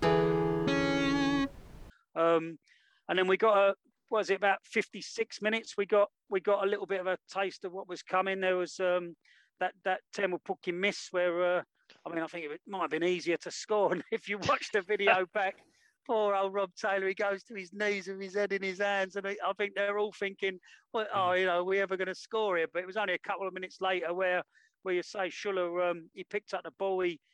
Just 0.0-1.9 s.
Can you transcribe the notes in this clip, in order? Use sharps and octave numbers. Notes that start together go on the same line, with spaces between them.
D3 E3 G#4 B4
C#4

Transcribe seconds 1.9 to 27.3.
Um, and then we got a was it about 56 minutes? We got we got a little bit of a taste of what was coming. There was um, that that Teemu Pukki miss where uh, I mean I think it might have been easier to score. And if you watch the video back, poor old Rob Taylor, he goes to his knees with his head in his hands, and I think they're all thinking, well, oh, mm. you know, are we ever going to score here? But it was only a couple of minutes later where where you say Schuller, um, he picked up the ball, he,